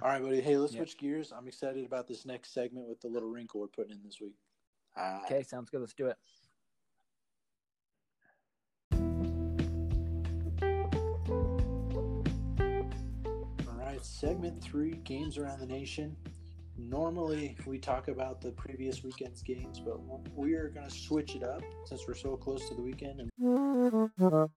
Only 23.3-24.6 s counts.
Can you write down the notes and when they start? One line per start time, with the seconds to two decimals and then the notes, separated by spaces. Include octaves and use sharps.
23.39 B3
23.57 C#4
23.74 B3
23.92 A3
24.18 F#3
24.31 D#3